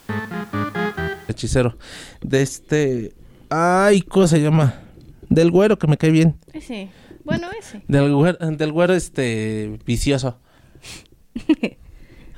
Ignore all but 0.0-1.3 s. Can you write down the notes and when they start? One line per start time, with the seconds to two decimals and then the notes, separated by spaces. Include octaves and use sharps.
0.09 G#2 A3
0.31 F3 G#3
0.53 G#2 D4
0.75 F3 G#3 G#4
0.97 E2 G4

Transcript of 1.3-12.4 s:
hechicero. De este... Ay, ¿cómo se llama? Del güero que me cae bien. Ese. Bueno, ese. Del güero, del güero este vicioso.